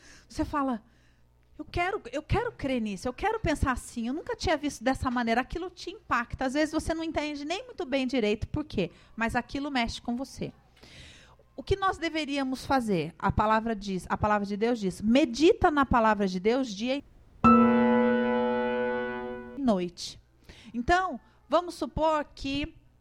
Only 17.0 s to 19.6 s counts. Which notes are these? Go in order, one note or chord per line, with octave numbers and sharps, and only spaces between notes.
B2 A#3 B4 E6